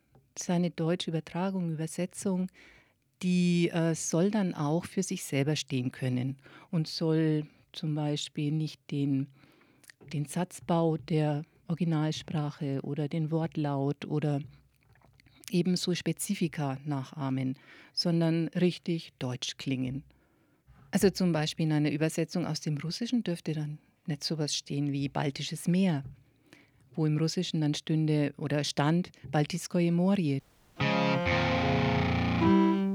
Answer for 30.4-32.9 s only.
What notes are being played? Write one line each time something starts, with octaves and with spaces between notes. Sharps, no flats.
C#3 F3 G#3
F2 A#2 D#3
C#3
G3 E4